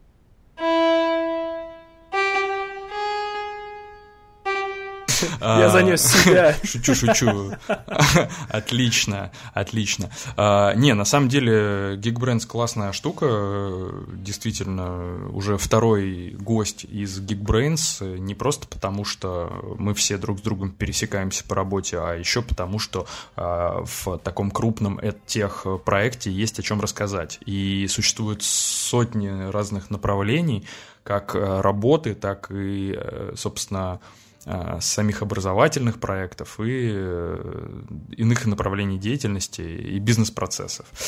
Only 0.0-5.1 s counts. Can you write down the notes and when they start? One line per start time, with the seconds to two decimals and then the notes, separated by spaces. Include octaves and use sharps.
0.60 E4
2.13 G4
2.91 G#4
4.45 G4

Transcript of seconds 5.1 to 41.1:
Я занес себя. Шучу, шучу. Отлично, отлично. А, не, на самом деле Geekbrains классная штука. Действительно, уже второй гость из Geekbrains. Не просто потому, что мы все друг с другом пересекаемся по работе, а еще потому, что а, в таком крупном тех проекте есть о чем рассказать. И существуют сотни разных направлений, как э, работы, так и, э, собственно, самих образовательных проектов и э, иных направлений деятельности и бизнес-процессов.